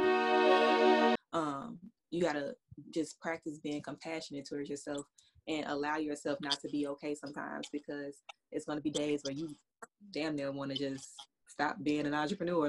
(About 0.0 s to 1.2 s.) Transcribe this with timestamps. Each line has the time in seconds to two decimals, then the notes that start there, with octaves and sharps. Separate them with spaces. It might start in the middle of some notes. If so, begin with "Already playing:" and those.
Already playing: A#3 D#4 F#4
0.48 C#5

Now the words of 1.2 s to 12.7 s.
um you gotta just practice being compassionate towards yourself and allow yourself not to be okay sometimes because it's gonna be days where you damn near want to just stop being an entrepreneur.